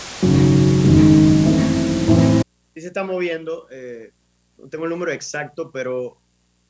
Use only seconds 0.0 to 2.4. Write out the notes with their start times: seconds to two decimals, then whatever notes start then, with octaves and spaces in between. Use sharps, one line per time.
0.22 G#1 F#2 C#3 F#3
0.84 G#1 F#2 D#3 G#3
1.45 F#2 E3 A3 C4 E4
2.08 A2 E3 C4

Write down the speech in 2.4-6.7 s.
Sí se está moviendo. Eh, no tengo el número exacto, pero